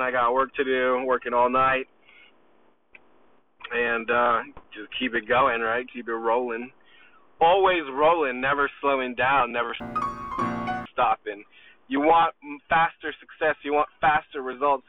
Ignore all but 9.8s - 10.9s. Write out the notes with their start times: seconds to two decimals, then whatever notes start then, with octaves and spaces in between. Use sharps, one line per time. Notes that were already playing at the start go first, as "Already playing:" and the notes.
Already playing: C2 A#2 F3
9.96 D#6
10.02 C#6
10.31 C6
10.38 C2 A#2 F3 C#6
10.67 F#5